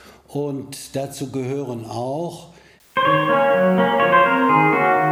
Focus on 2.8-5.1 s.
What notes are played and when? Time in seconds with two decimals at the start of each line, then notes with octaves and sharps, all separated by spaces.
2.97 C5
3.05 D#3 C#5
3.29 A#3 C#4
3.54 F#3
3.78 A#3 C#4
4.00 F3 C#5
4.12 C5
4.25 C4 A#4
4.49 D#3 G#4
4.73 A#3 C#4 F#4
4.96 D#3